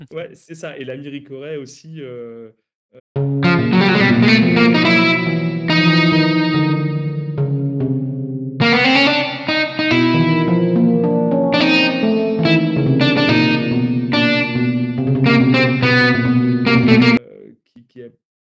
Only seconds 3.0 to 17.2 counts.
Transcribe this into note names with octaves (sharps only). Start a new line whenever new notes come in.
C#3
F3
A#2
F#3
G3
F#3
G#3
B2 G3
A#2
B2 G#3
A3
F3
A#3
D#4
F#3 E4
E3
E3 D#4
F3
E3
D#3
D3
C#3
C3
A#3
B3
C4
C#4
D4
D#4
D#4
B2 E4
D#3
E3
F3
A#3
D4
C#4
D4
C4 D#4
A3
E3
D#3 E4
C#3
C3
D4
D4
A#2 D#4
B2
A#2 D4
B2
C3
C#3
C3
A#3
C3
B2
C4
B2 B3
A#2
B2
C3 A#3
B2
A#2
A3
B2
A#3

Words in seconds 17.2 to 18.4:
qui, qui, est